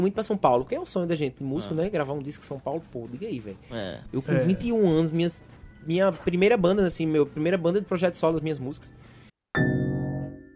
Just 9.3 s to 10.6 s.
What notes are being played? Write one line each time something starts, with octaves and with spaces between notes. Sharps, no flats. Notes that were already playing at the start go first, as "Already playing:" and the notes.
F#1 B1 A6